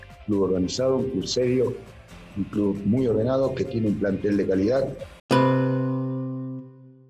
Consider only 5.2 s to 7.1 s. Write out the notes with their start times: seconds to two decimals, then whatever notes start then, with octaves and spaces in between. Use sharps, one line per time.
5.31 C3 B4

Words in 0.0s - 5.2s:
club organizado, un club serio, un club muy ordenado que tiene un plantel de calidad,